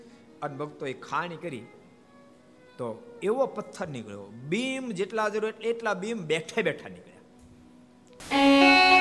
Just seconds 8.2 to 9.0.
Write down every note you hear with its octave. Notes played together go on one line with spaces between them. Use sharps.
C#4
F#4